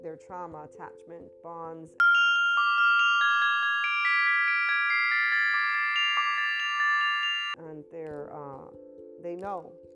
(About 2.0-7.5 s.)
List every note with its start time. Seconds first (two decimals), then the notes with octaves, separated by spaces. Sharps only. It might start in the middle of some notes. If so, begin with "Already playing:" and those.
Already playing: F6
2.15 F7
2.36 F6
2.57 D6
2.78 F6
2.99 F7
3.21 G#6
3.42 G#6
3.63 G#6
3.84 D7
4.05 B6
4.27 B6
4.48 D7
4.69 G#6
4.90 C7
5.11 A6
5.32 A6
5.54 D6
5.75 A6
5.96 F7
6.17 D6
6.38 A6
6.60 F7
6.80 A6
7.01 F7
7.23 F7